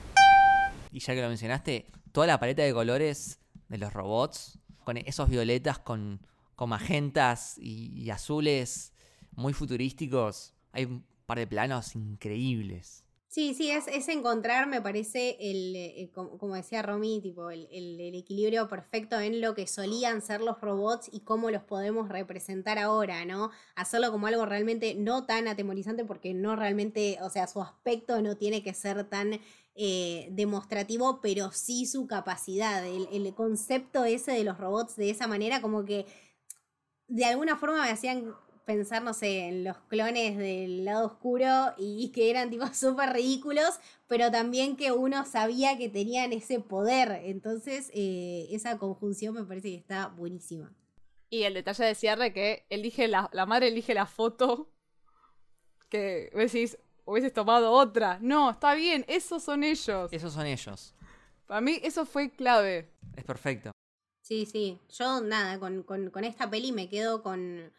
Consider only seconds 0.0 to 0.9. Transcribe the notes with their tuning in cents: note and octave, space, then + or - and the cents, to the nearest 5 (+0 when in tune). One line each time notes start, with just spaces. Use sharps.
G5 +0